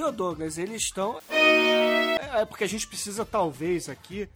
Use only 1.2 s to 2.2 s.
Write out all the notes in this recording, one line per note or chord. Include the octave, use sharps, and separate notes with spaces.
A#3 D#4 F#4 D#5
E5